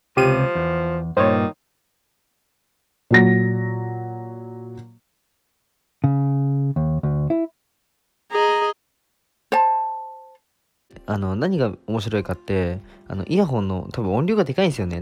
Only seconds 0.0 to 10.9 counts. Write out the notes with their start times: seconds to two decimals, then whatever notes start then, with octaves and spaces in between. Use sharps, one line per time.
0.17 C#2 C3 F3 G4 D#7
0.55 E2
1.17 G2 A#2 D#3 C5 C#5
3.11 A#2 F#3 A#6
6.04 C#3
6.76 D#2
7.03 D2
7.30 E4
8.32 G#4 D#5 A#5
9.52 C5 A5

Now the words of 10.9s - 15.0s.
あの何が面白いかってあのイヤホンの多分音量がでかいんですよね。